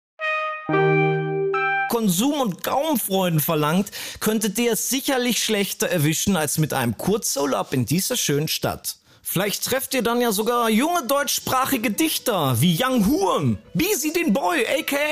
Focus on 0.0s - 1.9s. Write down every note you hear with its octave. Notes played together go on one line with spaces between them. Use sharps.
D#5
D#3 G4 G5
G5 E6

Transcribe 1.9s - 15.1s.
Konsum und Gaumenfreuden verlangt, könntet ihr es sicherlich schlechter erwischen als mit einem Kurzurlaub in dieser schönen Stadt. Vielleicht trefft ihr dann ja sogar junge deutschsprachige Dichter wie Young Huren, Beezy den Boy, aka